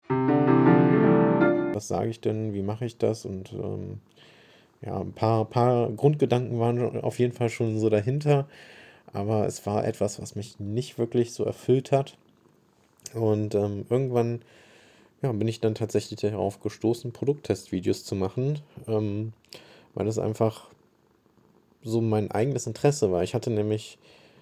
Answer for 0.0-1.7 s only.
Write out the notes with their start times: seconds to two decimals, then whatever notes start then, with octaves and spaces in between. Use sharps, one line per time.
0.10 C3
0.28 D3
0.47 C3 E3
0.66 D3 F3
0.93 A3
1.03 E3 G3
1.41 D4 F4
1.57 D4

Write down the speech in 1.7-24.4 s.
was sage ich denn, wie mache ich das und ähm, ja, ein paar, paar Grundgedanken waren auf jeden Fall schon so dahinter, aber es war etwas, was mich nicht wirklich so erfüllt hat. Und ähm, irgendwann ja, bin ich dann tatsächlich darauf gestoßen, Produkttestvideos zu machen, ähm, weil das einfach so mein eigenes Interesse war. Ich hatte nämlich,